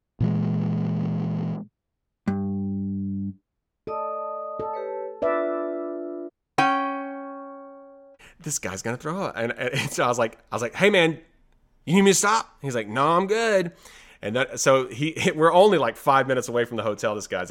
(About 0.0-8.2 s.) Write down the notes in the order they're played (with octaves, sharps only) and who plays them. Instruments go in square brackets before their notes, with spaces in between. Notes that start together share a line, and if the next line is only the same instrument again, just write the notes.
[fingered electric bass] A#2 E3 G#3
[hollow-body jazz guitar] G2
[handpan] A4 [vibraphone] D5 D#5 D#6
[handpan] A4
[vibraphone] G4 B4 C#5
[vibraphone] D4 F4 [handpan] B4 D5 E5
[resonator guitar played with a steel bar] C#4 G5